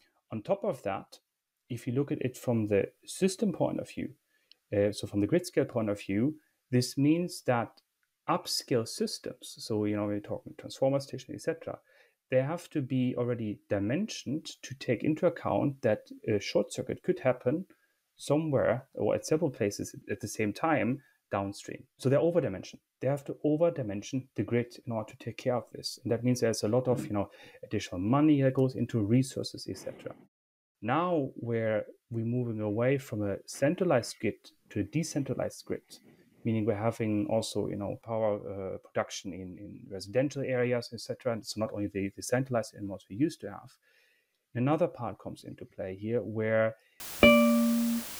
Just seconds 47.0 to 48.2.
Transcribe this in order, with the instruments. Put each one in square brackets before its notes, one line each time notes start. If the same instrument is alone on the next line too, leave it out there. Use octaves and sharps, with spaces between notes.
[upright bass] A#3 [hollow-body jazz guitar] D5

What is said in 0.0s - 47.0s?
On top of that, if you look at it from the system point of view, uh, so from the grid scale point of view, this means that upscale systems, so you know we're talking transformer station, etc., they have to be already dimensioned to take into account that a short circuit could happen somewhere or at several places at the same time downstream. So they're over dimensioned. They have to over dimension the grid in order to take care of this. And that means there's a lot of, you know, additional money that goes into resources, etc. Now where we're moving away from a centralized grid to a decentralized grid, meaning we're having also you know power uh, production in, in residential areas etc so not only the, the centralized what we used to have. Another part comes into play here where